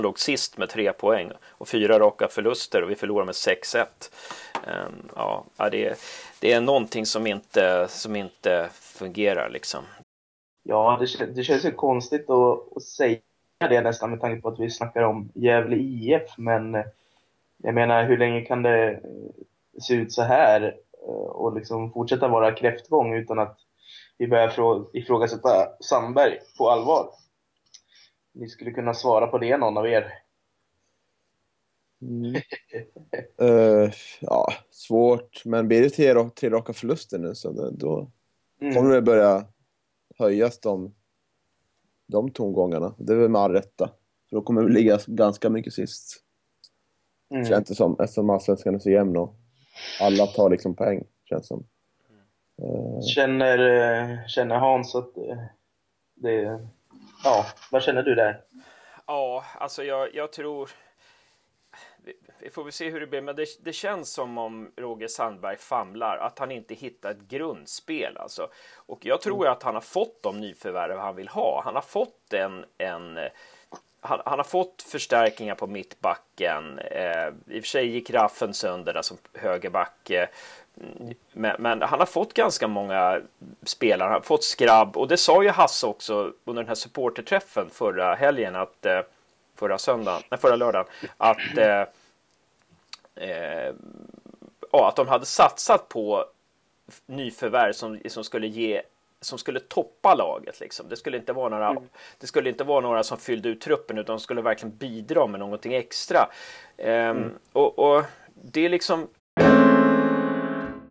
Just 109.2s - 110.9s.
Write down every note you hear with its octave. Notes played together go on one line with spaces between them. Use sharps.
E3 G#3 A3 C4 C#4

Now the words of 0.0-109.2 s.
låg sist med tre poäng och fyra raka förluster och vi förlorade med 6-1. Um, ja, det, det är någonting som inte, som inte fungerar liksom. Ja, det, det känns ju konstigt att, att säga det nästan med tanke på att vi snackar om Gävle IF, men eh, jag menar hur länge kan det se ut så här eh, och liksom fortsätta vara kräftgång utan att vi börjar ifrågasätta Sandberg på allvar? ni skulle kunna svara på det, någon av er. Mm. uh, ja, svårt. Men blir det tre, tre raka förluster nu så det, då mm. kommer det börja höjas de, de tongångarna. Det är väl med all rätta. För då kommer vi ligga ganska mycket sist. Mm. Känns det som, eftersom allsvenskan är så jämn och alla tar liksom poäng, känns som. Uh, känner, eh, känner Hans att det... Ja, vad känner du där? Ja, alltså jag, jag tror vi får väl se hur det blir, men det, det, känns som om Roger Sandberg famlar, att han inte hittar ett grundspel. Alltså. Och jag tror mm. att han har fått de nyförvärv han vill ha. Han har fått en, en han, han, har fått förstärkningar på mittbacken. Eh, I och för sig gick Raffen sönder där som högerback. Eh, mm, men, men, han har fått ganska många spelare. Han har fått skrabb och det sa ju Hasse också under den här supporterträffen förra helgen att eh, förra söndagen, nej, förra lördagen att eh, eh, ja, att de hade satsat på nyförvärv som, som skulle ge som skulle toppa laget. Liksom. Det, skulle inte vara några, mm. det skulle inte vara några som fyllde ut truppen utan de skulle verkligen bidra med någonting extra. Ehm, mm. och, och, det är liksom